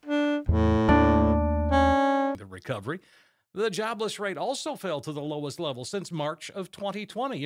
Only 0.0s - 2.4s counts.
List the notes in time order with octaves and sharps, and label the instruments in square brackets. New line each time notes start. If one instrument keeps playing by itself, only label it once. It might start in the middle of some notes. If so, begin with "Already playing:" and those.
[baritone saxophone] D4
[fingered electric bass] E2 [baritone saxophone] A2
[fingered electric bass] D#2 A3 A#3 [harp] D4
[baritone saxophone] C#4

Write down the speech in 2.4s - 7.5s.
the recovery. The jobless rate also fell to the lowest level since March of 2020,